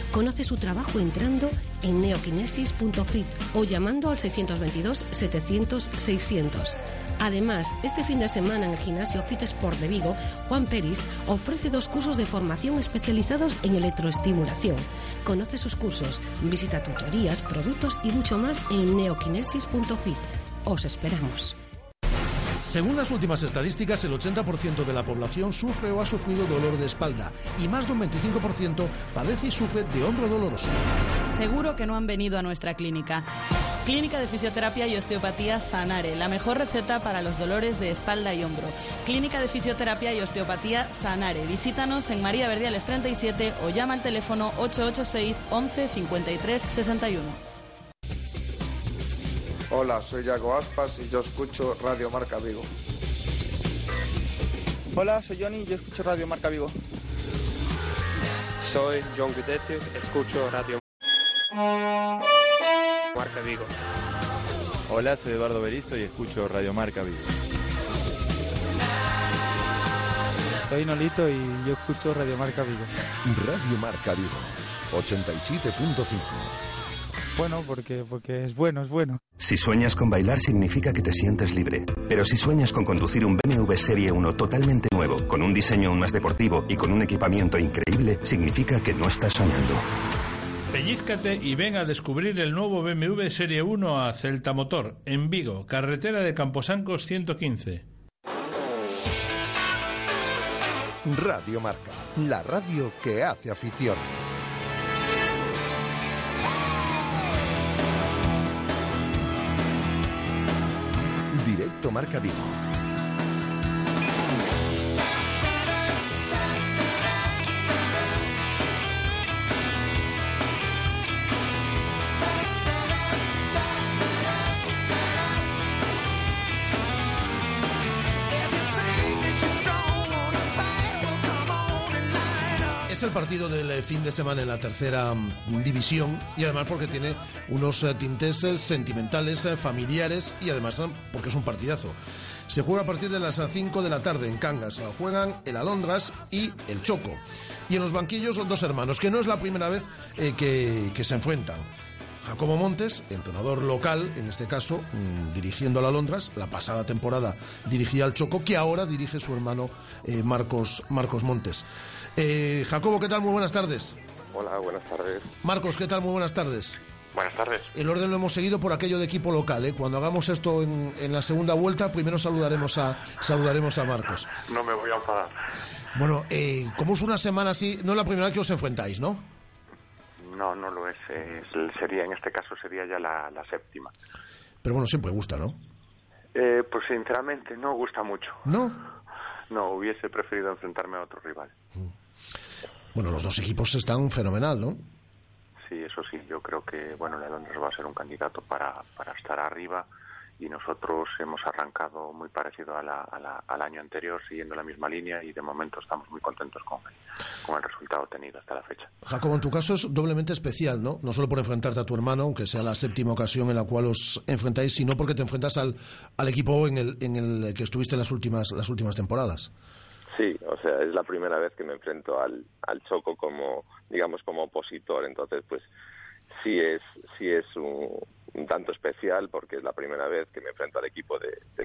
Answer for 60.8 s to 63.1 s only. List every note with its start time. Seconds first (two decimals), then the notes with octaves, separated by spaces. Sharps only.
61.04 G#6
61.52 G#3
62.20 D5
62.62 E4